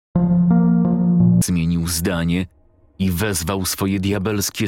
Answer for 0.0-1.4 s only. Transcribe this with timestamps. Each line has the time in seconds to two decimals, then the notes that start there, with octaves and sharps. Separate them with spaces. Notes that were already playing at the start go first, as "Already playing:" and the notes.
0.15 F3
0.50 A#3
0.85 F3
1.20 A#2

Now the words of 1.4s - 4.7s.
zmienił zdanie i wezwał swoje diabelskie